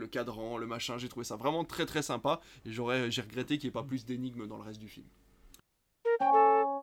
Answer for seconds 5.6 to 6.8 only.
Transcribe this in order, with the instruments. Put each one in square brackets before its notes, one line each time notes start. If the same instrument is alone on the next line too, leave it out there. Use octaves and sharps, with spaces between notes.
[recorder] A#4
[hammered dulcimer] C#4 [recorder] G5
[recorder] A4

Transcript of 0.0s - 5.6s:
cadran, le machin, j'ai trouvé ça vraiment très très sympa. Et j'aurais, j'ai regretté qu'il n'y ait pas plus d'énigmes dans le reste du film.